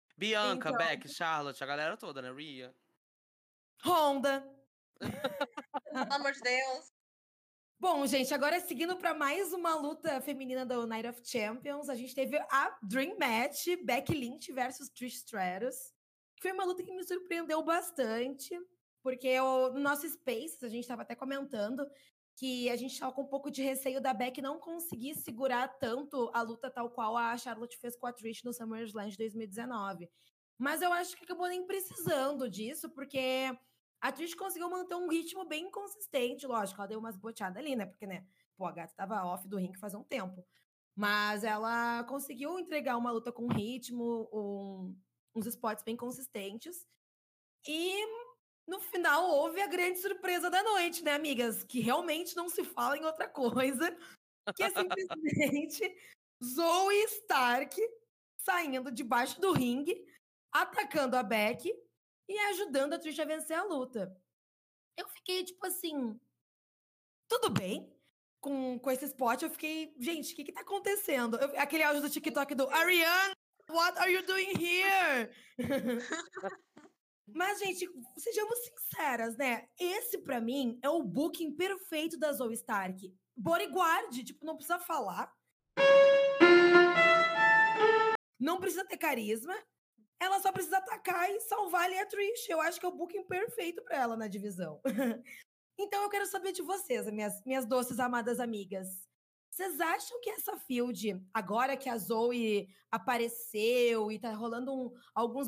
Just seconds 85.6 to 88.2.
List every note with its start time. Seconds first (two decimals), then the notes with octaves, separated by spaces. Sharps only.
85.77 C#5
86.40 F4
86.96 E5
87.36 A5
87.78 A4